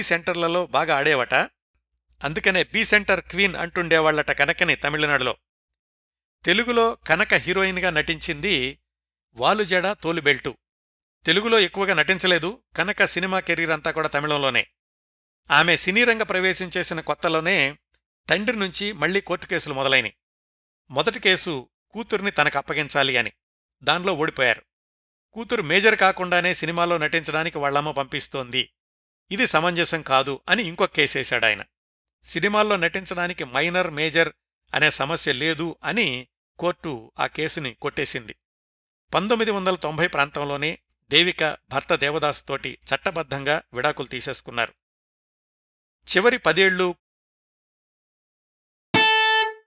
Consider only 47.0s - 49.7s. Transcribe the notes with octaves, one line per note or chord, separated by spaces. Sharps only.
A4